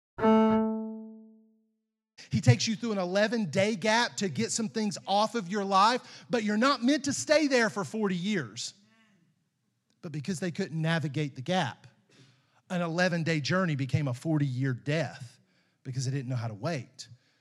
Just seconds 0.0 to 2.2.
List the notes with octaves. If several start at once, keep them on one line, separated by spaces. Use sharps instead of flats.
A3